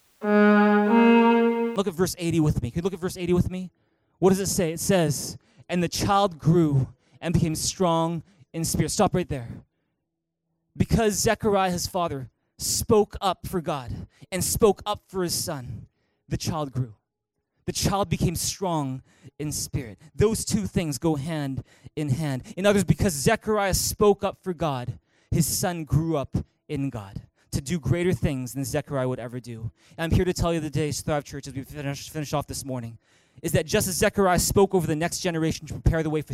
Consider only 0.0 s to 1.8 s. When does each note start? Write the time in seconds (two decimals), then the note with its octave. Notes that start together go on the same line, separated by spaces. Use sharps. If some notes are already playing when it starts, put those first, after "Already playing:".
0.24 G#3
0.88 A#3